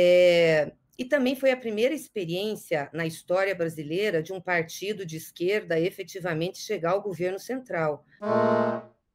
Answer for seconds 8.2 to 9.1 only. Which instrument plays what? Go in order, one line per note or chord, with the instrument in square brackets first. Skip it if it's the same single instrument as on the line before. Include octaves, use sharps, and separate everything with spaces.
[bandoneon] G#3
A3
A#2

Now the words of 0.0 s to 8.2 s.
É, e também foi a primeira experiência na história brasileira de um partido de esquerda efetivamente chegar ao governo central.